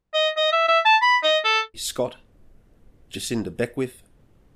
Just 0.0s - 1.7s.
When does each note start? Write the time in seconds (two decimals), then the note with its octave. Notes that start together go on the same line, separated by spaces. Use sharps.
0.14 D#5
0.37 D#5
0.52 E5
0.68 E5
0.85 A5
1.02 B5
1.23 D#5
1.44 A4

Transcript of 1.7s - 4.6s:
Scott, Jacinta Beckwith,